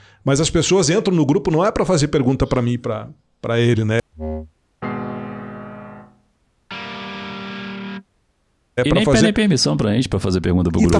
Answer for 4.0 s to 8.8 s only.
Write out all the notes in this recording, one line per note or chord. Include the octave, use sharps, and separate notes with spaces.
D#2
G#1 B2 G#3 D#5 C7
G3 A#3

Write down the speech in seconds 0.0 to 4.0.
Mas as pessoas entram no grupo não é para fazer pergunta para mim, para para ele, né?